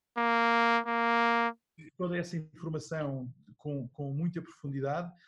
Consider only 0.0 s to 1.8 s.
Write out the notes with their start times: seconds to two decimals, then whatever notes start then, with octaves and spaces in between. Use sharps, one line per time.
0.18 A#3
0.86 A#3